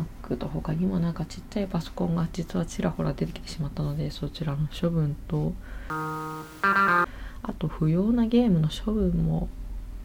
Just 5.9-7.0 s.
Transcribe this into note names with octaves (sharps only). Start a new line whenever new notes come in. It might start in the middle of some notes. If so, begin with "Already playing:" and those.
Already playing: D#3
G3
G3
F3